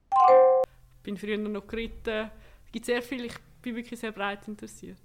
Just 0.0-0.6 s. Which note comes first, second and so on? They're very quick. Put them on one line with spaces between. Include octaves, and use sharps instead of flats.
G5 C6 F#5 D6 C5